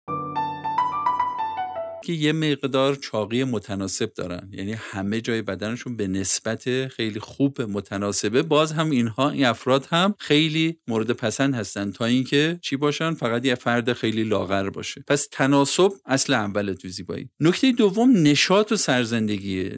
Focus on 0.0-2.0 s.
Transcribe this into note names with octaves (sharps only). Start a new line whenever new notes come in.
F#2 D3 B3 D6
A5
A5
B5
D6
B5
B5
A5
F#5
E5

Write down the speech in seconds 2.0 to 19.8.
که یه مقدار چاقی متناسب دارن یعنی همه جای بدنشون به نسبت خیلی خوب متناسبه باز هم اینها این افراد هم خیلی مورد پسند هستن تا اینکه چی باشن؟ فقط یه فرد خیلی لاغر باشه. پس تناسب اصل اوله تو زیبایی. نکته دوم نشاط و سرزندگیه